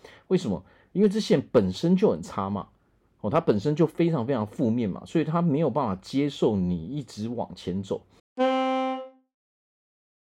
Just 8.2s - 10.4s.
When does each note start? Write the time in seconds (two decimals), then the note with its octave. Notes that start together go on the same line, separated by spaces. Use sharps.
8.39 C4